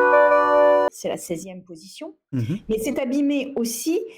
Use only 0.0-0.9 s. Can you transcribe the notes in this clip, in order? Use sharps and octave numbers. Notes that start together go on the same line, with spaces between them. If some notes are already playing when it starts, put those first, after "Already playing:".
Already playing: D4 F#4 B4
D5
D5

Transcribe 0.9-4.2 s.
c'est la 16e position, mhm. mais c'est abîmé aussi